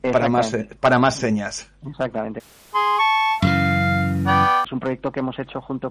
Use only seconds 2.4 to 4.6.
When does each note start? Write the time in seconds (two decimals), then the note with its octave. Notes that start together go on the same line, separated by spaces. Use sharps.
2.75 G#4 C6
2.99 A5 C#6
3.42 F#2 C#3 E3 F5
4.27 B3 D5 G5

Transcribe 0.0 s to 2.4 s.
para más, para más señas. Exactamente,